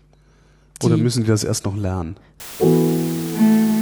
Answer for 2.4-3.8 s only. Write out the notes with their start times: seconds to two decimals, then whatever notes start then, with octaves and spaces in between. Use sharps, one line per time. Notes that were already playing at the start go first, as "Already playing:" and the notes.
2.60 E3 B3 F#4 A4
3.33 A3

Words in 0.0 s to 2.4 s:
Oder die müssen die das erst noch lernen?